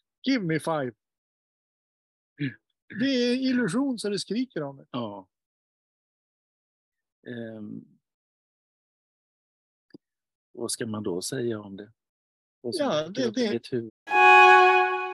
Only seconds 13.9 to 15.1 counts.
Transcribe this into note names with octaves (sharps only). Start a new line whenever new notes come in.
F#4 G#5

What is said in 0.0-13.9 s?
Give me five. Det är illusion så det skriker om det. Ja. Ehm, vad ska man då säga om det? Ja, det- det-?